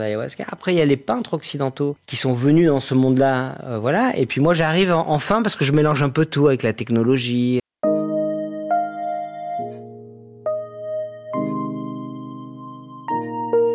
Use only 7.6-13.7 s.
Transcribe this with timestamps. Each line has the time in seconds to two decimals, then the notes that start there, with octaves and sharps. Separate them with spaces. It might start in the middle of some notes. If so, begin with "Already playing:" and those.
7.83 D#3 G#3 D#4 A#4 D#5
8.71 F5
9.58 A#2 A#3 G#4
10.46 D#5
11.33 C3 D#3 G#3 C6
13.08 A#2 A#3 D#4 A#5
13.53 A#4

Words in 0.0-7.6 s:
de l'ayahuasca. Après il y a les peintres occidentaux qui sont venus dans ce monde-là euh, voilà. Et puis moi, j'arrive enfin parce que je mélange un peu tout avec la technologie.